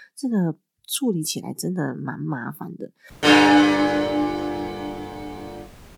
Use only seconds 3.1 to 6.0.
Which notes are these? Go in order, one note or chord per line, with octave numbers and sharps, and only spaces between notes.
G2 A#2 D3